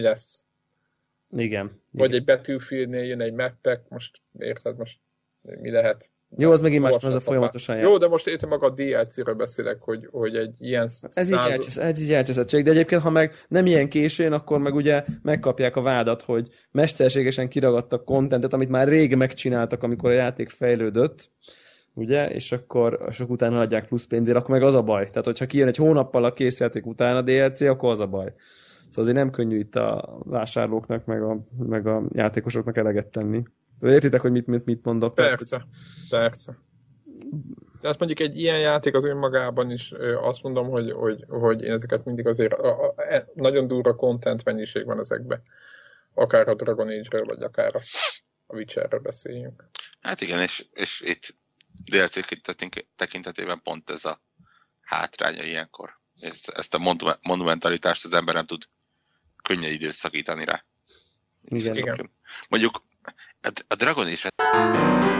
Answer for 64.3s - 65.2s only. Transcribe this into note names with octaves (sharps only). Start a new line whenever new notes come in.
A4 F#5 B5 E6 F#6 G#6
A2 F4 A#5 D#6 G#6
G1 D#3 F#3 B3 D4 C6
G2 B3 G4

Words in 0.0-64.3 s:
lesz. Igen. Vagy igen. egy Battlefield-nél jön egy mappek, most érted, most mi lehet. Jó, az megint más, mert ez a folyamatosan Jó, de most értem maga a DLC-ről beszélek, hogy, hogy egy ilyen Ez így, elcsesz, ez így elcseszettség, de egyébként, ha meg nem ilyen későn, akkor meg ugye megkapják a vádat, hogy mesterségesen kiragadtak kontentet, amit már rég megcsináltak, amikor a játék fejlődött, ugye, és akkor, akkor utána adják plusz pénzért, akkor meg az a baj. Tehát, hogyha kijön egy hónappal a kész játék után a DLC, akkor az a baj. Szóval azért nem könnyű itt a vásárlóknak, meg a, meg a játékosoknak eleget tenni. De értitek, hogy mit, mit, mit mondok? Tehát, Persze, persze. De hát mondjuk egy ilyen játék az önmagában is azt mondom, hogy, hogy, hogy én ezeket mindig azért a, a, e- nagyon durva content mennyiség van ezekben. Akár a Dragon Age-ről, vagy akár a, a Witcherről beszéljünk. hát igen, és, és itt DLC tekintetében pont ez a hátránya ilyenkor. Ezt, ezt a monume- monumentalitást az ember nem tud könnyen időszakítani rá. Igen. Igen. Mondjuk a- a Dragon age